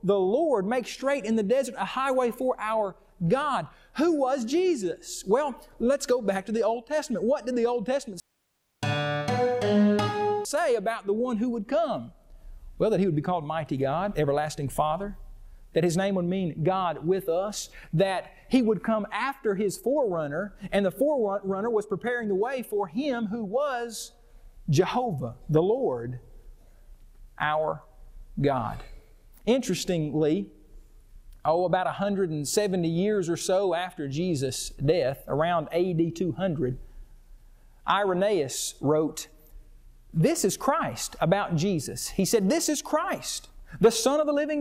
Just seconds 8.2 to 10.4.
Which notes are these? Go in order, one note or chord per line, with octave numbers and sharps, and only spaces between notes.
D3
B3
G#3
G#4